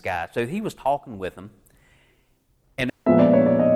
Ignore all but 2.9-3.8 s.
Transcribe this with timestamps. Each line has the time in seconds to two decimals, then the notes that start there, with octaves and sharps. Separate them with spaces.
3.06 A#2 F3 G#3 B3 E5
3.19 D5
3.33 C#5
3.46 D5
3.59 D#5